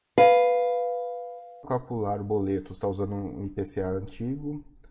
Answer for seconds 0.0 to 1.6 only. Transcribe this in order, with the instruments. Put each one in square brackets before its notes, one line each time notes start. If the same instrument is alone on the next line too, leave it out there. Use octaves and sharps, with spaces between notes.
[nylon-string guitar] B4 [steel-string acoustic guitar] F5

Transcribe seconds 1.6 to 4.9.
calcular o boleto, está usando um IPCA antigo.